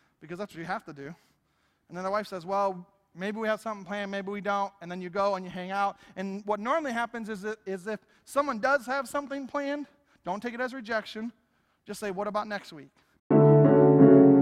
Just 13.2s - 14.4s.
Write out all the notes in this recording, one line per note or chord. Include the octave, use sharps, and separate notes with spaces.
D3 A3 E4
D3 A3 C#4 F#4
C#3 F#3 A3 C#4 F#4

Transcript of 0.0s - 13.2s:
because that's what you have to do. And then their wife says, well, maybe we have something planned, maybe we don't. And then you go and you hang out. And what normally happens is, is if someone does have something planned, don't take it as rejection. Just say, What about next week?